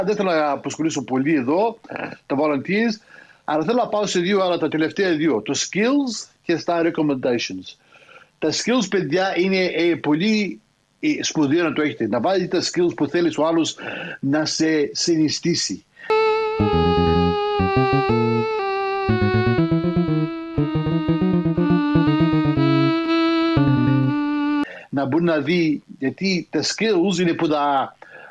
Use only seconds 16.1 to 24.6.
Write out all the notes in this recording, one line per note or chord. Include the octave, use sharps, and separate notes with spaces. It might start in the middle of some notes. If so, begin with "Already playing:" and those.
Already playing: A4
G#2 G#4
E2
F2
F2
E2
F2
F#2 G4
C3
C#3
A#2 A4
G4
A2 F#4
G#2
A2
A#2
E3 E4
E3
F3
F3
D#3
D3 D#4
D#3
D#3
E3
E3
F#3
F3
E3
F3 D4
F3
E3
D3 D#4
E3
D#3
D3
C#3 E4
E4
C#3 D4
C3
B2
C3
D4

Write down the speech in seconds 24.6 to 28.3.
Να μπορεί να δει, γιατί τα skills είναι που τα,